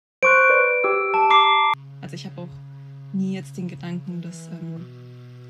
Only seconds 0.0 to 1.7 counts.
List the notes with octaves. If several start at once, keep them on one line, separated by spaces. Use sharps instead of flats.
C5 C#6 F#6 D7
B4 D5
G4 E6
A5
A#5 D6 C7